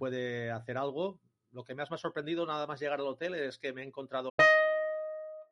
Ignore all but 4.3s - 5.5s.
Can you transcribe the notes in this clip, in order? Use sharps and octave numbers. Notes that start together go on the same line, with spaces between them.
D#5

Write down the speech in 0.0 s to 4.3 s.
puede hacer algo lo que más me ha sorprendido nada más llegar al hotel es que me he encontrado